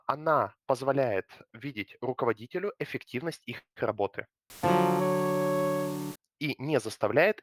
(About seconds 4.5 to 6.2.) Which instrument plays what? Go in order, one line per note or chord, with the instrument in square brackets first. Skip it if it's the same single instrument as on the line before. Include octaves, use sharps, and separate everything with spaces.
[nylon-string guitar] D3 F#3 [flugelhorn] F3
[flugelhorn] C#5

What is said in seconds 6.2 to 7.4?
и не заставляет